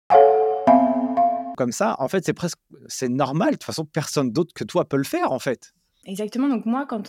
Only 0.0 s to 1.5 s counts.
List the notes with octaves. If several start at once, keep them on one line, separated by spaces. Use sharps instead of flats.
A4 C#5 F5 F#5 G#5
B3 C4 E5 F5 G#5 B5
F5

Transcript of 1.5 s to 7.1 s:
comme ça, en fait, c'est presque, c'est normal. De toute façon, personne d'autre que toi peut le faire, en fait. Exactement. Donc moi, quand